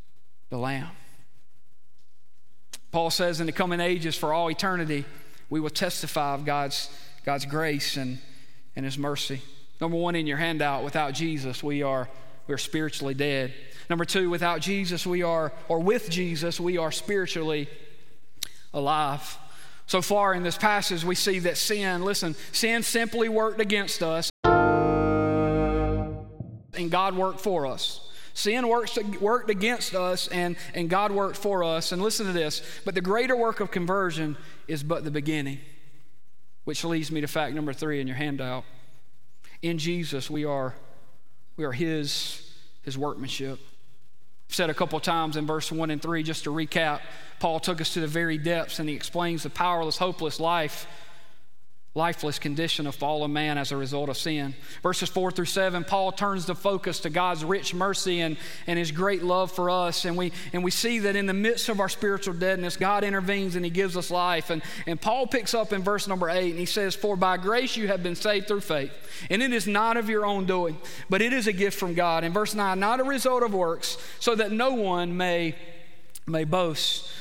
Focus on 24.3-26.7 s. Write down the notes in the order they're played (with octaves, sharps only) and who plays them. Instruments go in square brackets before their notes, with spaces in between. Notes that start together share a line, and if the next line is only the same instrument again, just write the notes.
[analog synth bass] G#1 [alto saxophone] D#3 [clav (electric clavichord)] F4 A4